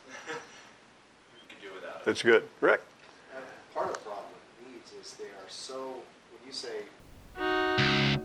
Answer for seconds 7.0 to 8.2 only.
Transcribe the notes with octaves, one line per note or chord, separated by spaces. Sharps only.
D#4 F#4
C#2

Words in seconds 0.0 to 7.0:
you can do without it. that's good. Rick? Uh, Part of the problem with needs is they are so, when you say